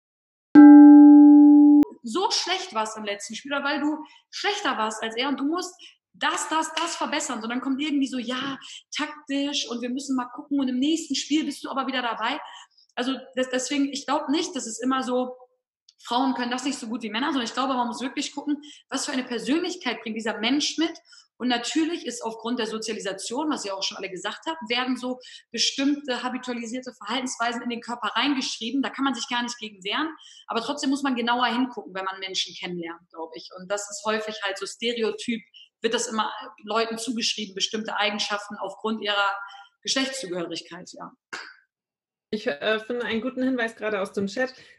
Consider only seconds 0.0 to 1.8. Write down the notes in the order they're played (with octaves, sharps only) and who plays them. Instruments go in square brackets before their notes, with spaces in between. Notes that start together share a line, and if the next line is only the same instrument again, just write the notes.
[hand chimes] D4